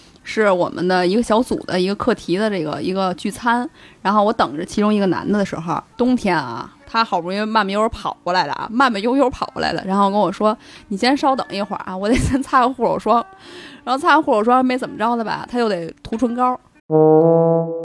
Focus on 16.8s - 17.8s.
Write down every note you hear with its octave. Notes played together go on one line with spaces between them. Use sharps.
D#3
E3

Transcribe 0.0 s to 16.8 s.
是我们的一个小组的一个课题的这个一个聚餐，然后我等着其中一个男的的时候，冬天啊，他好不容易慢慢悠悠跑过来的啊，慢慢悠悠跑过来的，然后跟我说：“你先稍等一会儿啊，我得先擦个护手霜。”然后擦完护手霜没怎么着的吧，他又得涂唇膏。